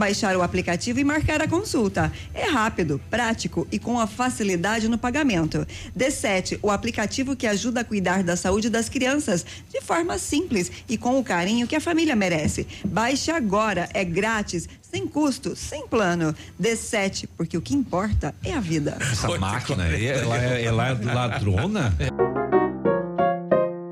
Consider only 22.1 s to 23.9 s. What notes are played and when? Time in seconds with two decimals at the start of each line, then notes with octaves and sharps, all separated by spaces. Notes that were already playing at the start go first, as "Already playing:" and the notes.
Already playing: C#2
22.19 C3 F#4 A#4
22.36 F4 G#4
22.52 C2 D#4 F#4
22.85 F3 A#4 C#5
23.18 F3 C#5 F5
23.51 F3 C5 D#5